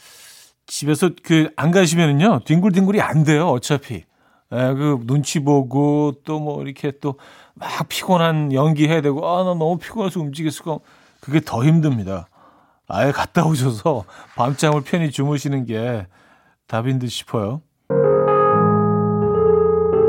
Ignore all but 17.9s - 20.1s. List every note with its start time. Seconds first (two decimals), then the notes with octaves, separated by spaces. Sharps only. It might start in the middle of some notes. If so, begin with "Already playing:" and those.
Already playing: D3 F#3 A#3 C#4 A#4 C5
18.04 G#4
18.28 G#4
18.52 A2 E3 G#3
19.22 E2 C#3 F3 G#4
19.35 A4
19.47 G#4
19.93 A2 A3 C#4 G4 A4